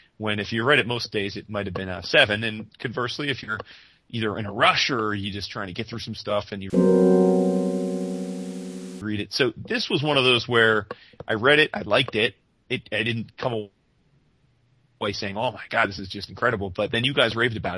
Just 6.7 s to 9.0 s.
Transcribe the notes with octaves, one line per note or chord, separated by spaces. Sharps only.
F#3 G3 B3 C4 A#4 C5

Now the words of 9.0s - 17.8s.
read it. So this was one of those where I read it, I liked it. It I didn't come away saying, "Oh my god, this is just incredible." But then you guys raved about